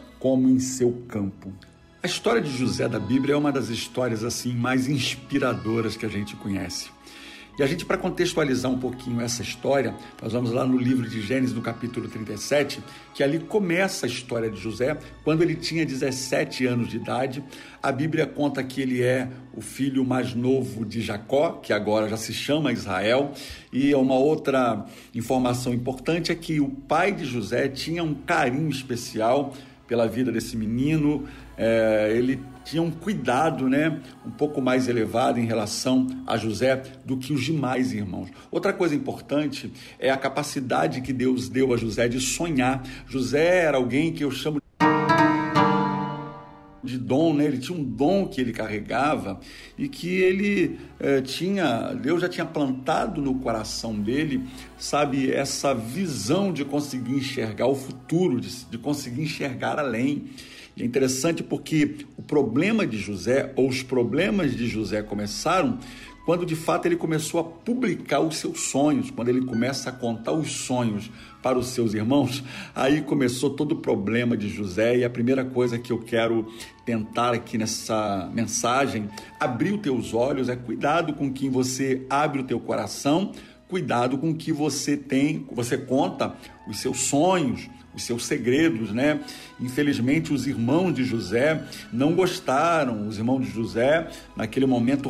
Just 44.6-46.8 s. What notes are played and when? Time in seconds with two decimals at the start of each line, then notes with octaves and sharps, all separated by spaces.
44.80 D3 G3 A#3 D#4
45.09 E4
45.18 D#4
45.55 D3 G3 A#3 D4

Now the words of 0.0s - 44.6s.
como em seu campo. A história de José da Bíblia é uma das histórias assim mais inspiradoras que a gente conhece. E a gente, para contextualizar um pouquinho essa história, nós vamos lá no livro de Gênesis, no capítulo 37, que ali começa a história de José, quando ele tinha 17 anos de idade. A Bíblia conta que ele é o filho mais novo de Jacó, que agora já se chama Israel. E uma outra informação importante é que o pai de José tinha um carinho especial pela vida desse menino. É, ele tinha um cuidado, né, um pouco mais elevado em relação a José do que os demais irmãos. Outra coisa importante é a capacidade que Deus deu a José de sonhar. José era alguém que eu chamo